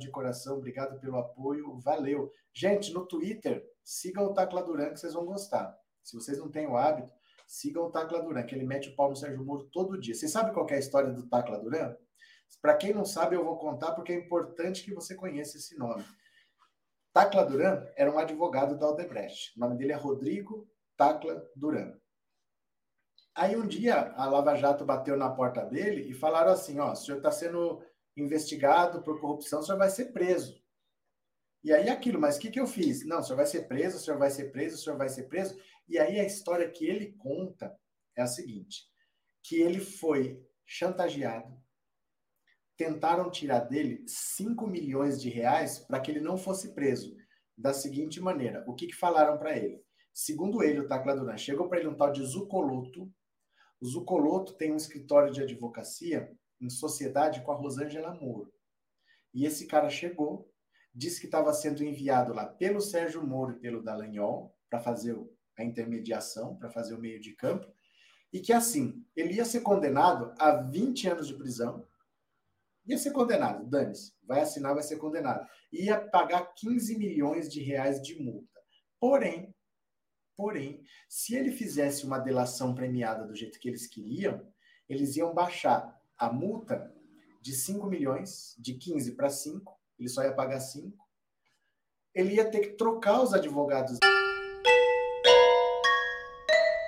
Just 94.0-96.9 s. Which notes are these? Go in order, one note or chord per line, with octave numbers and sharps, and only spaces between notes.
G4 G5 F6 A6 F#7
B4 A5 B6 E7
B4 C#5 D#5 F5 A#5 B5
C#6 G#6 A#6
D#5 E5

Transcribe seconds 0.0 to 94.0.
de coração, obrigado pelo apoio, valeu. Gente, no Twitter, sigam o Tacla Duran que vocês vão gostar. Se vocês não têm o hábito, Sigam o Tacla Duran, que ele mete o pau no Sérgio Moro todo dia. Você sabe qual é a história do Tacla Duran? Para quem não sabe, eu vou contar porque é importante que você conheça esse nome. Tacla Duran era um advogado da Odebrecht. O nome dele é Rodrigo Tacla Duran. Aí um dia a Lava Jato bateu na porta dele e falaram assim: ó, o senhor está sendo investigado por corrupção, o senhor vai ser preso. E aí aquilo, mas o que, que eu fiz? Não, o senhor vai ser preso, o senhor vai ser preso, o senhor vai ser preso. E aí a história que ele conta é a seguinte: que ele foi chantageado, tentaram tirar dele 5 milhões de reais para que ele não fosse preso. Da seguinte maneira, o que, que falaram para ele? Segundo ele, o Tacla Duran, chegou para ele um tal de Zucoloto. O Zucoloto tem um escritório de advocacia em sociedade com a Rosângela Moro. E esse cara chegou, disse que estava sendo enviado lá pelo Sérgio Moro e pelo Dallagnol para fazer a intermediação, para fazer o meio de campo, e que assim, ele ia ser condenado a 20 anos de prisão, ia ser condenado, dane-se, vai assinar, vai ser condenado, ia pagar 15 milhões de reais de multa. Porém, porém, se ele fizesse uma delação premiada do jeito que eles queriam, eles iam baixar a multa de 5 milhões, de 15 para 5, ele só ia pagar 5. Ele ia ter que trocar os advogados